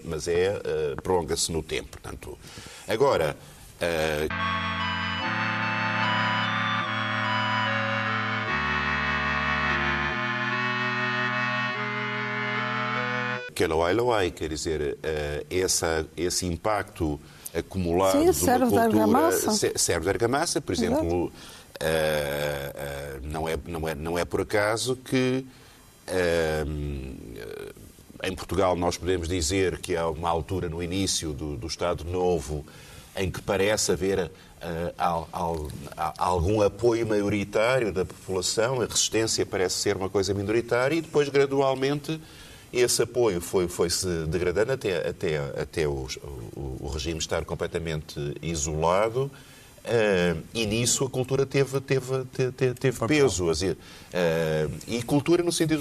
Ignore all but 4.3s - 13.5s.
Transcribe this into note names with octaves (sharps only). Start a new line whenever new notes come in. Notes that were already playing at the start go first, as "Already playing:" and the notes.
Already playing: F#2 F3 A3
C#6
B5
A2 F3 G#3 B3 A5
A5
B5
D6
A2 G#3 B3 C#6
B5
C#5
A4
D2 D3 G#3 B3 F#4
F4
B2 G#3 B3
F#4
F#4
B2 G#3 B3 G#4
A4
B4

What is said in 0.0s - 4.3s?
mas é uh, prolonga-se no tempo. Portanto, agora, uh,